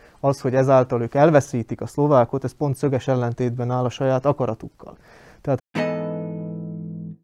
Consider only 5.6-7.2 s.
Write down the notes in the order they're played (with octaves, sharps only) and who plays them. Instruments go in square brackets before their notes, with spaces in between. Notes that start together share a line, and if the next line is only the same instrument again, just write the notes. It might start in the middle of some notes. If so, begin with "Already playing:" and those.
[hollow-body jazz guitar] G#2 E3 B3 A4 D#5